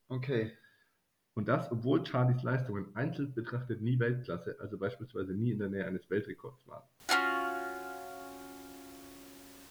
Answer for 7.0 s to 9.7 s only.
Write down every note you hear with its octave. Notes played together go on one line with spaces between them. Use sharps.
C#4 D#4 F4 F#4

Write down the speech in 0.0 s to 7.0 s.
okay. Und das, obwohl Charlies Leistungen einzeln betrachtet nie Weltklasse, also beispielsweise nie in der Nähe eines Weltrekords waren.